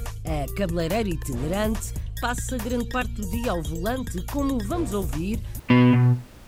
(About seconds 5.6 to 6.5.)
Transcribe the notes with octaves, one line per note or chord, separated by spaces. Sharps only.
B2 B3
B2